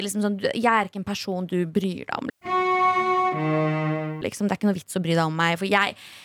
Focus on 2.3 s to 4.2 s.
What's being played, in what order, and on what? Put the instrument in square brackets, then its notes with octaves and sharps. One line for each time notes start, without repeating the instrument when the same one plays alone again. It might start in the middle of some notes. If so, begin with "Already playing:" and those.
[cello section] F#4
D#3